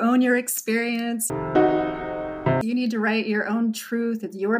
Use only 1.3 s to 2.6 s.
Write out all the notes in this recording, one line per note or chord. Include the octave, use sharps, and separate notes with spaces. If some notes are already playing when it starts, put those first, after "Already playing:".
Already playing: F2 C3 D#3
D#4 F#4
C3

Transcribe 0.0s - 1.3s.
own your experience,